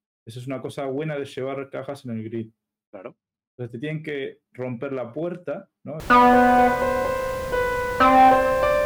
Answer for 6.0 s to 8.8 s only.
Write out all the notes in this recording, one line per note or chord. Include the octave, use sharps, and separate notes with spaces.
B3 D5
C5
B4
C5
C5
B4
C4 D5
C5
D5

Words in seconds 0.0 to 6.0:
Eso es una cosa buena de llevar cajas en el grid. Claro. Entonces te tienen que romper la puerta, ¿no?